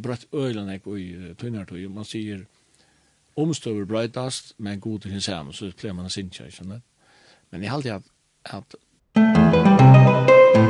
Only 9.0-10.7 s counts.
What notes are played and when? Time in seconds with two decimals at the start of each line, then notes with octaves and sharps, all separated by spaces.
9.16 A3
9.35 E2
9.53 B4
9.65 G3
9.79 C3
9.94 D#5
10.07 B4
10.28 C5
10.55 A2